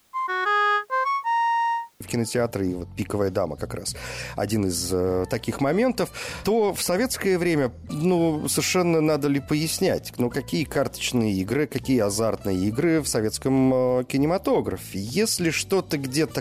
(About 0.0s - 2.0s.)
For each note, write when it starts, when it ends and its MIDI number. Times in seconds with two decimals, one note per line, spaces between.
0.14 0.25 84
0.28 0.42 66
0.46 0.78 68
0.91 1.02 72
1.05 1.18 85
1.25 1.81 82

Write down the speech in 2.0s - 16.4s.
в кинотеатры, и вот «Пиковая дама» как раз один из э, таких моментов, то в советское время, ну, совершенно надо ли пояснять, ну, какие карточные игры, какие азартные игры в советском э, кинематографе. Если что-то где-то